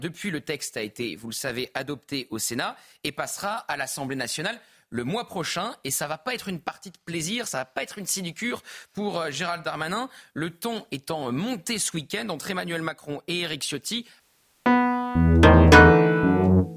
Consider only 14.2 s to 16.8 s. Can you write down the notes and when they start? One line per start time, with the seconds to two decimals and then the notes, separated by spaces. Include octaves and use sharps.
14.66 B3
15.15 E2
15.43 A2 D#3 C5
15.72 D3 E3 A3 D#4 B4 F#6
16.23 F#2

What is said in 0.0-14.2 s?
Depuis, le texte a été, vous le savez, adopté au Sénat et passera à l'Assemblée nationale le mois prochain. Et ça va pas être une partie de plaisir, ça va pas être une sinecure pour euh, Gérald Darmanin. Le ton étant monté ce week-end entre Emmanuel Macron et Éric Ciotti